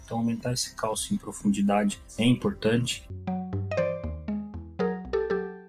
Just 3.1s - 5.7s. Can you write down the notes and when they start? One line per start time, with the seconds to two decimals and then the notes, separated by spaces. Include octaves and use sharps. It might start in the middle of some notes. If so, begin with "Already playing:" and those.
Already playing: F#2
3.27 F#3
3.53 G2
3.71 D#5
3.77 E3 C5 D5
4.04 D#2
4.28 G#3
4.54 E2
4.79 F#3 G#4 A#4
5.05 B1
5.13 G4 A4
5.30 F#3 G4 A4